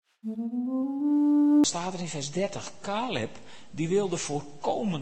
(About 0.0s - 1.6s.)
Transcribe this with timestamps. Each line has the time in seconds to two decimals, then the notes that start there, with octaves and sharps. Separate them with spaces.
0.24 A3
0.37 A#3
0.50 B3
0.66 C4
0.83 C#4
1.00 D4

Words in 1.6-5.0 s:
staat er in vers 30, Caleb, die wilde voorkomen